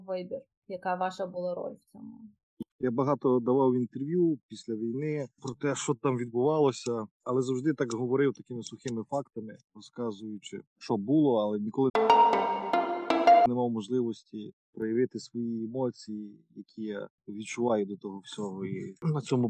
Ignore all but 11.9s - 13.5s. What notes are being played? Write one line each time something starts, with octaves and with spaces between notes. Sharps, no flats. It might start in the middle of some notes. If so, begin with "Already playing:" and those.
A3
A#5
G3
F4
E4
F5